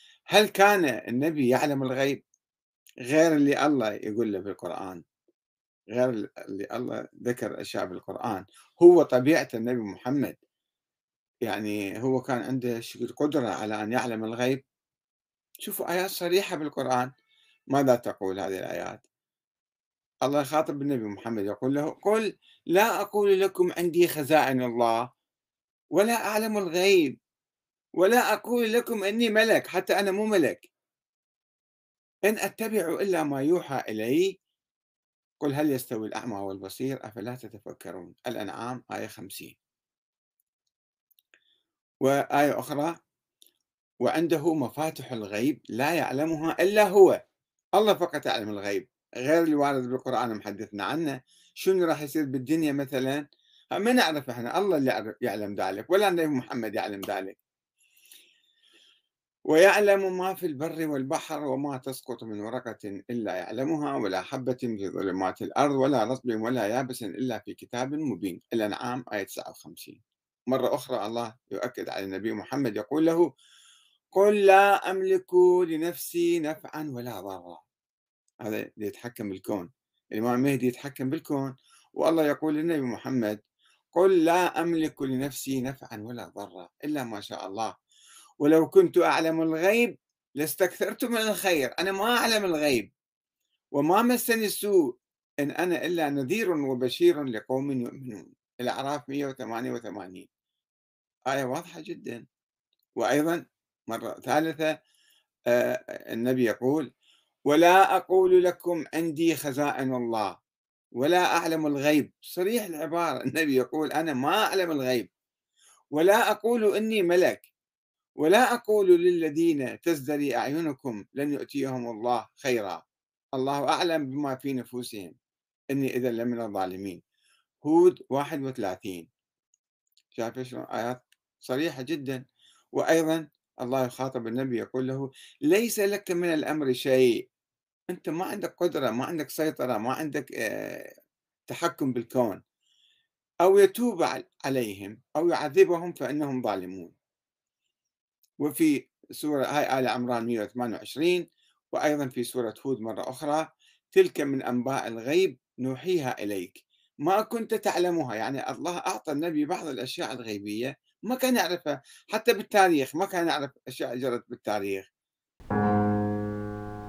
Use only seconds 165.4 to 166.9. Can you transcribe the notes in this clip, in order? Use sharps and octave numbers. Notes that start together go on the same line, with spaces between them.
G#2